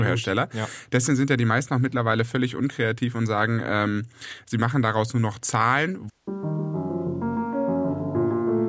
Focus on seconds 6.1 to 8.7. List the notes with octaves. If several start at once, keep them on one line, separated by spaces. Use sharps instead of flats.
G3
D#3
G3
F#2
F3
F#1
A#3
A#3
C#4
F#2
G1
G1
A#2
A#2
A3